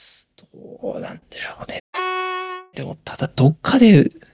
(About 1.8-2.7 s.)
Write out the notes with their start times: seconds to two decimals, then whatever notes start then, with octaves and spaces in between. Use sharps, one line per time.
1.94 F#4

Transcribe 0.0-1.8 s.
どうなんでしょうね。